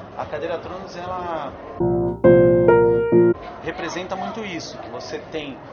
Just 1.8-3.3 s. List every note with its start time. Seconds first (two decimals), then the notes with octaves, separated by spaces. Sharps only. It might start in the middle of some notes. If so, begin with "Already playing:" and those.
Already playing: C2 A#2 F3
2.24 C2 A#2 F3 C5
2.68 A#4
3.12 A#2 F3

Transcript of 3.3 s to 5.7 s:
representa muito isso, que você tem